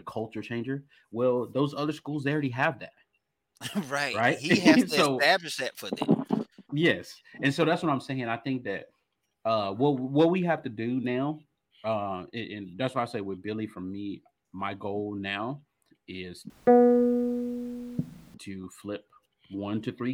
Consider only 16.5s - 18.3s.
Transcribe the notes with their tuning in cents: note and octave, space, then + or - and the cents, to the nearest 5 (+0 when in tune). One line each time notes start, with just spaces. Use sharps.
B3 -25